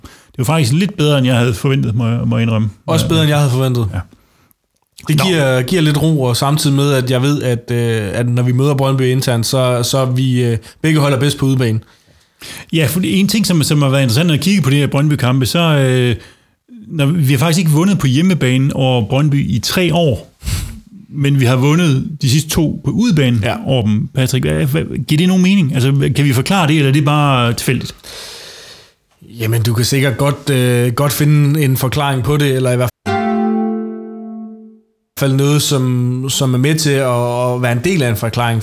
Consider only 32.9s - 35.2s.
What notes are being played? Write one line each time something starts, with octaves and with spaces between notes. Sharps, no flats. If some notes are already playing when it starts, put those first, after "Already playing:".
A3 F4 G4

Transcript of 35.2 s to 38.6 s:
fald noget, som, som er med til at, at være en del af en forklaring,